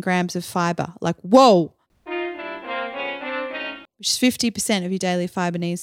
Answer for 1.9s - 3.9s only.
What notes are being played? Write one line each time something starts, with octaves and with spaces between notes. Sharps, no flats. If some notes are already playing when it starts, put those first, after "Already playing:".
D#4 F4
A#2 G3 D4 E4
A#3 C4
D3 F3 G#3 B3 C#4
C4 D4
A2 F#3 C#4 D#4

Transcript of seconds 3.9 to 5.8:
which is 50% of your daily fiber needs.